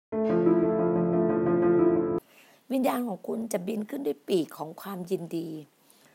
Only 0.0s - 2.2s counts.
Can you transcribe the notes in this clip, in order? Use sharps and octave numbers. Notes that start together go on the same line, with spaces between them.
A3
F3
E4
A3
F3
F3
A3
F3
F3
F3
E4
F3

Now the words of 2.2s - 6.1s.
วิญญาณของคุณจะบินขึ้นด้วยปีกของความยินดี